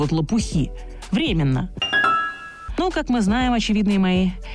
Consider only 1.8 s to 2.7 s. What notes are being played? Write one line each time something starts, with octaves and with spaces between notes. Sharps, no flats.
F7
G#6
E6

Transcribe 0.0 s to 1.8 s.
вот лопухи. Временно.